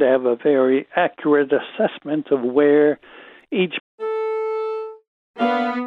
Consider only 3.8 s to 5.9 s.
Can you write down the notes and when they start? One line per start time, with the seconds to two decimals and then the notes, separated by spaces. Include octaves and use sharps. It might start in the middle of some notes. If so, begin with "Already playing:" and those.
4.00 A4
5.40 A#3 B3 D4 F5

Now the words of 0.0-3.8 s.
to have a very accurate assessment of where each